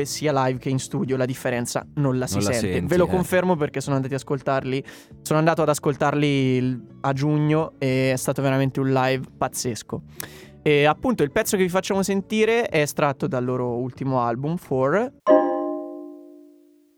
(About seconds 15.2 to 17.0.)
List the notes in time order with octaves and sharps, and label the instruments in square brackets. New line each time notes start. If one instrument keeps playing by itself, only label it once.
[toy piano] D4 F4 C5 D#5 C6